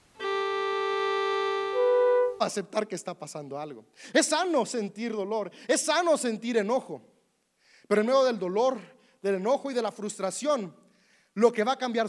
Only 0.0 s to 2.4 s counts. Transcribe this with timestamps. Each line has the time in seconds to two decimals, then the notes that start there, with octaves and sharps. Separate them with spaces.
0.19 G4 A4
1.75 B4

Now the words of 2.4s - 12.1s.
aceptar que está pasando algo. Es sano sentir dolor. Es sano sentir enojo. Pero en medio del dolor, del enojo y de la frustración, lo que va a cambiar